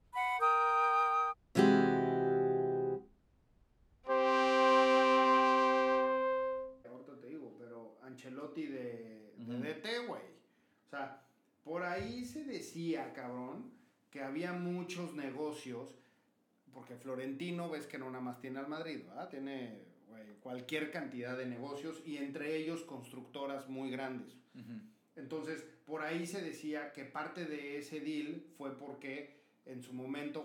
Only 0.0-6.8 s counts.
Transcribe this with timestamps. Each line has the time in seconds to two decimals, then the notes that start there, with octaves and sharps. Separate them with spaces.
0.14 F#5 B5
0.40 A#4 G5 D#6 G6
1.55 C3 E3 G#3 F#4 G4
4.09 C4 G4 C5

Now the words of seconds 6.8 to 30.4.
Ahorita te digo, pero Ancelotti de, de DT, güey. O sea, por ahí se decía, cabrón que había muchos negocios, porque Florentino ves que no nada más tiene al Madrid, ¿verdad? Tiene cualquier cantidad de negocios y entre ellos constructoras muy grandes. Entonces, por ahí se decía que parte de ese deal fue porque en su momento